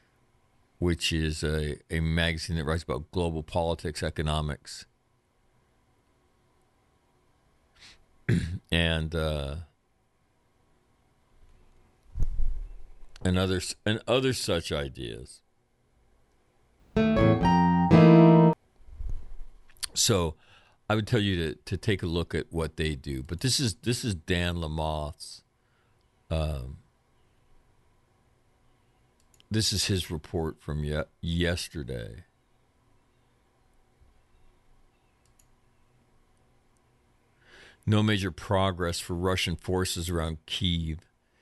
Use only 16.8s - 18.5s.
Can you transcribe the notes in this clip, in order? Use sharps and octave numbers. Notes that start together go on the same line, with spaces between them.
D#2 A3
E2 A2 C#5
F2 G5 A#5
E3 A3 A#3 D#4 E4